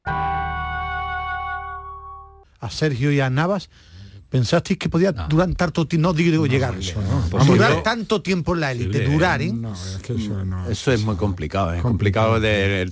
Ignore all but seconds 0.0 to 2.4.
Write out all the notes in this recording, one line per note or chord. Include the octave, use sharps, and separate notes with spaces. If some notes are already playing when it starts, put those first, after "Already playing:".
D1 D#3 G4 F#5 G5 B5 C#6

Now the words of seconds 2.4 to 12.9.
a Sergio y a Navas, ¿Pensasteis que podía durar tanto tiempo? No digo llegar. Eso, no. durar tanto tiempo en la élite, durar, ¿eh? es que eso, es muy complicado, es complicado, el